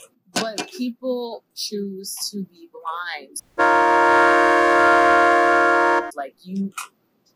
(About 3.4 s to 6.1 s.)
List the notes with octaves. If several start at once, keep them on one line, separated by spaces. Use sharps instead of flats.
D#4 F4 A#4 C#5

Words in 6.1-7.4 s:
Like you,